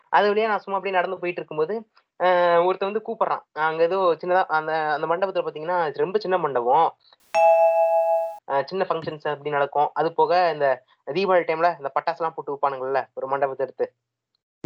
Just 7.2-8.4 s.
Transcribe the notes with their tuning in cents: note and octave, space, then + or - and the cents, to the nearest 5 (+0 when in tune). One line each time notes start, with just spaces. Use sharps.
E5 +0 G#5 +0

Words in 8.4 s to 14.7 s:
சின்ன ஃபங்க்ஷன்ஸ் அப்படி நடக்கும். அது போக இந்த தீபாவளி டைம்ல இந்த பட்டாசு எல்லாம் போட்டு வைப்பானுங்கல்ல ஒரு மண்டபத்தை எடுத்து.